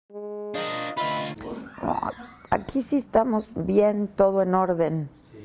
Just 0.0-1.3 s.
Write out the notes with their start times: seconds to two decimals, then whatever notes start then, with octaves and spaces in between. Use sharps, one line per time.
0.11 G#3
0.54 D4 F4 A#4 C5 D#5
0.97 D2 F4 B4 D#5 E5 B5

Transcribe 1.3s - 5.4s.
no, aquí sí estamos bien, todo en orden.